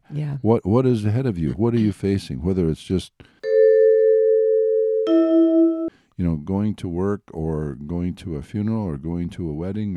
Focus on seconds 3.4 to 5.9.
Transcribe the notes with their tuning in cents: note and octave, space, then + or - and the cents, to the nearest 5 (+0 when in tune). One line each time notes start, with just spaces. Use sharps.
A4 +5 C5 +25
E4 +0 E5 -40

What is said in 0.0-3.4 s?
Yeah. What what is ahead of you? What are you facing? Whether it's just